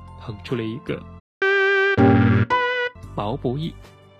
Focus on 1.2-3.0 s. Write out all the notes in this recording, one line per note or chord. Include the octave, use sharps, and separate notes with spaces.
G4
G2 A#2 A#3 C#4 G4
B4 B5